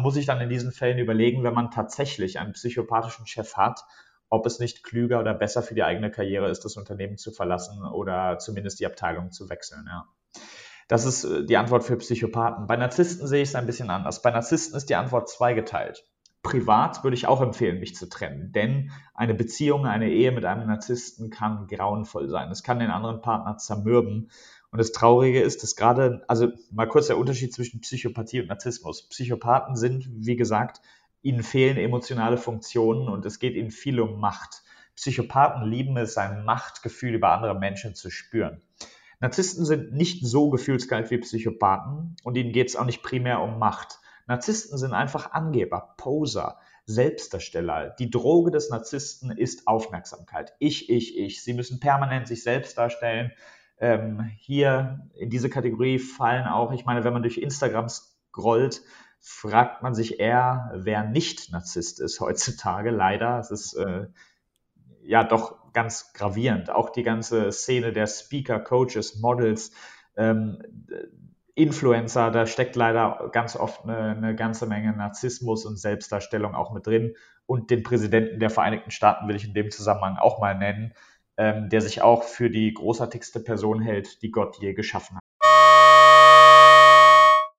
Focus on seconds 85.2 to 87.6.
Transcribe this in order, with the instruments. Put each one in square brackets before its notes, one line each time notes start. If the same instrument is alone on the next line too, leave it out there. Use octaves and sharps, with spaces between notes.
[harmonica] D#5 C#6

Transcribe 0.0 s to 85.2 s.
muss sich dann in diesen Fällen überlegen, wenn man tatsächlich einen psychopathischen Chef hat, ob es nicht klüger oder besser für die eigene Karriere ist, das Unternehmen zu verlassen oder zumindest die Abteilung zu wechseln. Ja. Das ist äh, die Antwort für Psychopathen. Bei Narzissten sehe ich es ein bisschen anders. Bei Narzissten ist die Antwort zweigeteilt. Privat würde ich auch empfehlen, mich zu trennen, denn eine Beziehung, eine Ehe mit einem Narzissten kann grauenvoll sein. Es kann den anderen Partner zermürben. Und das Traurige ist, dass gerade, also mal kurz der Unterschied zwischen Psychopathie und Narzissmus. Psychopathen sind, wie gesagt, ihnen fehlen emotionale Funktionen und es geht ihnen viel um Macht. Psychopathen lieben es, ein Machtgefühl über andere Menschen zu spüren. Narzissten sind nicht so gefühlskalt wie Psychopathen und ihnen geht es auch nicht primär um Macht. Narzissten sind einfach Angeber, Poser, Selbstdarsteller. Die Droge des Narzissten ist Aufmerksamkeit. Ich, ich, ich. Sie müssen permanent sich selbst darstellen. Ähm, hier in diese Kategorie fallen auch, ich meine, wenn man durch Instagram scrollt, fragt man sich eher, wer nicht Narzisst ist heutzutage. Leider, es ist äh, ja doch ganz gravierend. Auch die ganze Szene der Speaker, Coaches, Models, ähm, Influencer, da steckt leider ganz oft eine, eine, ganze Menge Narzissmus und Selbstdarstellung auch mit drin. Und den Präsidenten der Vereinigten Staaten will ich in dem Zusammenhang auch mal nennen, ähm, der sich auch für die großartigste Person hält, die Gott je geschaffen